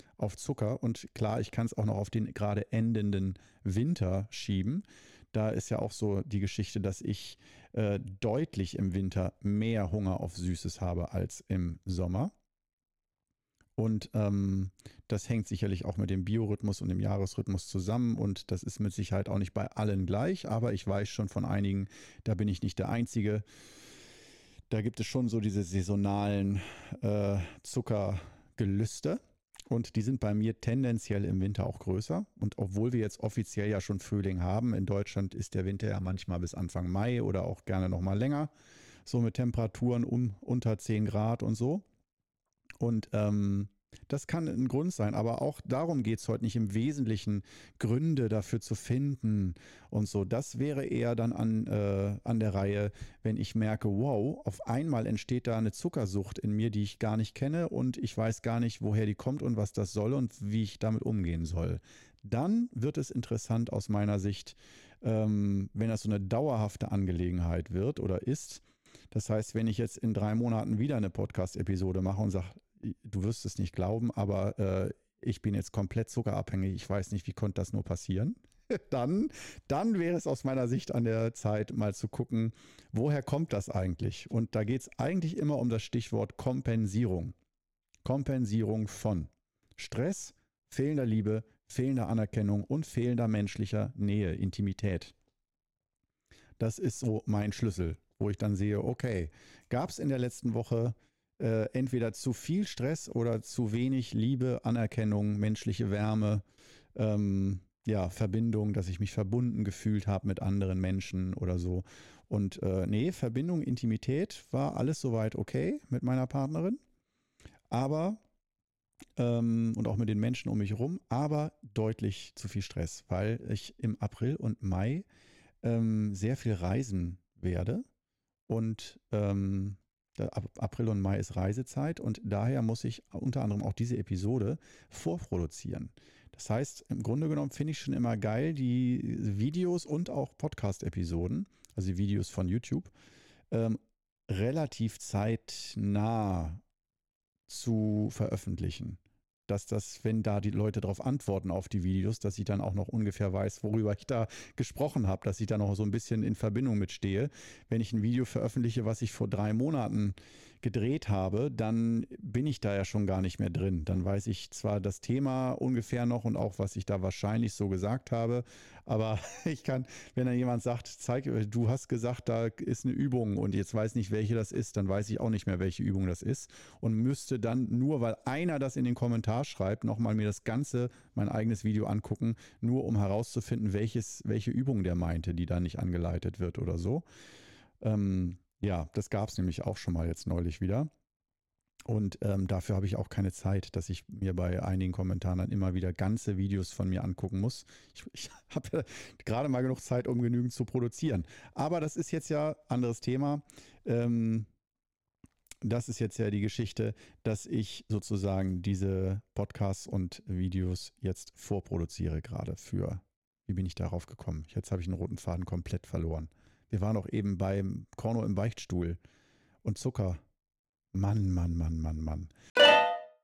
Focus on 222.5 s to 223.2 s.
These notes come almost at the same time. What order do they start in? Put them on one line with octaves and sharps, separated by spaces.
B4 D5 F5 A5 D#5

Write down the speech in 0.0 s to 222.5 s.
auf Zucker. Und klar, ich kann es auch noch auf den gerade endenden Winter schieben. Da ist ja auch so die Geschichte, dass ich äh, deutlich im Winter mehr Hunger auf Süßes habe als im Sommer. Und ähm, das hängt sicherlich auch mit dem Biorhythmus und dem Jahresrhythmus zusammen. Und das ist mit Sicherheit auch nicht bei allen gleich. Aber ich weiß schon von einigen, da bin ich nicht der Einzige da gibt es schon so diese saisonalen äh, Zuckergelüste. Und die sind bei mir tendenziell im Winter auch größer. Und obwohl wir jetzt offiziell ja schon Frühling haben, in Deutschland ist der Winter ja manchmal bis Anfang Mai oder auch gerne noch mal länger. So mit Temperaturen um unter 10 Grad und so. Und ähm, das kann ein Grund sein, aber auch darum geht es heute nicht im Wesentlichen, Gründe dafür zu finden und so. Das wäre eher dann an, äh, an der Reihe, wenn ich merke, wow, auf einmal entsteht da eine Zuckersucht in mir, die ich gar nicht kenne und ich weiß gar nicht, woher die kommt und was das soll und wie ich damit umgehen soll. Dann wird es interessant aus meiner Sicht, ähm, wenn das so eine dauerhafte Angelegenheit wird oder ist. Das heißt, wenn ich jetzt in drei Monaten wieder eine Podcast-Episode mache und sage, du wirst es nicht glauben, aber äh, ich bin jetzt komplett zuckerabhängig. Ich weiß nicht, wie konnte das nur passieren. Dann, dann wäre es aus meiner Sicht an der Zeit, mal zu gucken, woher kommt das eigentlich? Und da geht es eigentlich immer um das Stichwort Kompensierung. Kompensierung von Stress, fehlender Liebe, fehlender Anerkennung und fehlender menschlicher Nähe, Intimität. Das ist so mein Schlüssel wo ich dann sehe, okay, gab es in der letzten Woche äh, entweder zu viel Stress oder zu wenig Liebe, Anerkennung, menschliche Wärme, ähm, ja, Verbindung, dass ich mich verbunden gefühlt habe mit anderen Menschen oder so. Und äh, nee, Verbindung, Intimität war alles soweit okay mit meiner Partnerin. Aber ähm, und auch mit den Menschen um mich herum, aber deutlich zu viel Stress, weil ich im April und Mai ähm, sehr viel reisen werde. Und ähm, April und Mai ist Reisezeit und daher muss ich unter anderem auch diese Episode vorproduzieren. Das heißt, im Grunde genommen finde ich schon immer geil, die Videos und auch Podcast-Episoden, also die Videos von YouTube, ähm, relativ zeitnah zu veröffentlichen dass das, wenn da die Leute darauf antworten auf die Videos, dass ich dann auch noch ungefähr weiß, worüber ich da gesprochen habe, dass ich da noch so ein bisschen in Verbindung mitstehe. Wenn ich ein Video veröffentliche, was ich vor drei Monaten gedreht habe, dann bin ich da ja schon gar nicht mehr drin. Dann weiß ich zwar das Thema ungefähr noch und auch, was ich da wahrscheinlich so gesagt habe, aber ich kann, wenn dann jemand sagt, zeig, du hast gesagt, da ist eine Übung und jetzt weiß nicht, welche das ist, dann weiß ich auch nicht mehr, welche Übung das ist und müsste dann nur, weil einer das in den Kommentar schreibt, nochmal mir das ganze, mein eigenes Video angucken, nur um herauszufinden, welches, welche Übung der meinte, die da nicht angeleitet wird oder so. Ähm, ja, das gab es nämlich auch schon mal jetzt neulich wieder. Und ähm, dafür habe ich auch keine Zeit, dass ich mir bei einigen Kommentaren dann immer wieder ganze Videos von mir angucken muss. Ich, ich habe gerade mal genug Zeit, um genügend zu produzieren. Aber das ist jetzt ja anderes Thema. Ähm, das ist jetzt ja die Geschichte, dass ich sozusagen diese Podcasts und Videos jetzt vorproduziere, gerade für. Wie bin ich darauf gekommen? Jetzt habe ich einen roten Faden komplett verloren. Wir waren auch eben beim Korno im Beichtstuhl und Zucker. Mann, Mann, Mann, Mann, Mann.